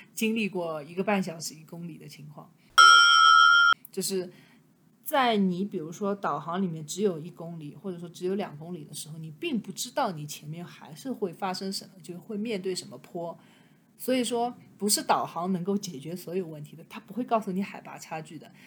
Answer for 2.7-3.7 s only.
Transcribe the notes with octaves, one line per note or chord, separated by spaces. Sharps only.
E6 F6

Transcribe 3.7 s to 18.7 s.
就是在你比如说导航里面只有一公里，或者说只有两公里的时候，你并不知道你前面还是会发生什么，就会面对什么坡。所以说，不是导航能够解决所有问题的，它不会告诉你海拔差距的。